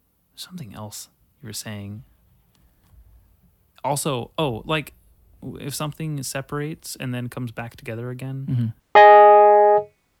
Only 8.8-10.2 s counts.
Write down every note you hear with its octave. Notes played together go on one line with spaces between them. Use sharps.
G#4 D#5 G#5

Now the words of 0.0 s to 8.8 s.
Something else you were saying. Also, oh, like if something separates and then comes back together again, Mm-hmm.